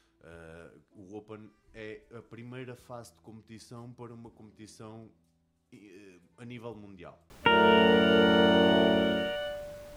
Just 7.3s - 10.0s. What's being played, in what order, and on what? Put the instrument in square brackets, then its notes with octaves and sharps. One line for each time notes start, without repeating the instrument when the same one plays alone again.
[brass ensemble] F#2 A2 A3 [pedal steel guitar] A#4 [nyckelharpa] D5 F#5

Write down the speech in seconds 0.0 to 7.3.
Uh, o Open é a primeira fase de competição para uma competição eh, a nível mundial.